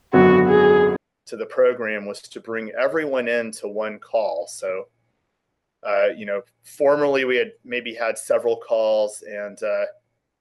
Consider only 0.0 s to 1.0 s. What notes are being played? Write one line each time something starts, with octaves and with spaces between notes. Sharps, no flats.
G#1 F#2 D3 F#3 B3 F#4
G#4